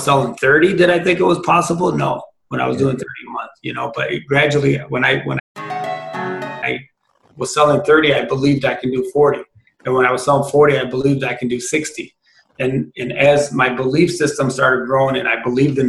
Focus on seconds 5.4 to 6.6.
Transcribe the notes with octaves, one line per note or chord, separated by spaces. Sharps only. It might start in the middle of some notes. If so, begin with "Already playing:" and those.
D#3 G#3
F#5
E5
C#3 F#3 A3
D#5